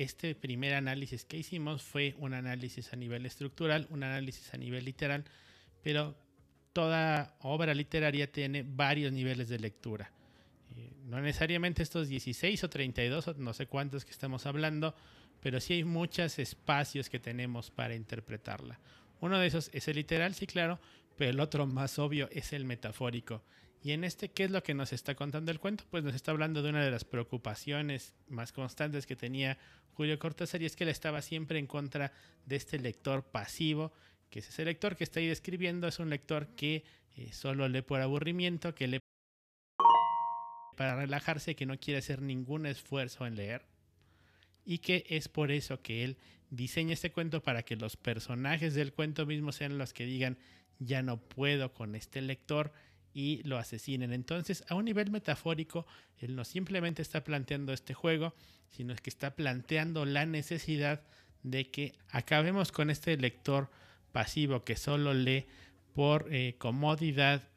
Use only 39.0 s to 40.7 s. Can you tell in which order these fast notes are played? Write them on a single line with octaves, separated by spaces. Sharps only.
C#6 A#5 C6 F5